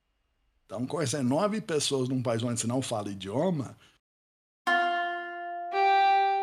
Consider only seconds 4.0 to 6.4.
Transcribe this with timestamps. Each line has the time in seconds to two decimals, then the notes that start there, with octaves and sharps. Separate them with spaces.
4.67 F4
5.73 G4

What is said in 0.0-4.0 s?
Então, conhecer nove pessoas num país onde você não fala idioma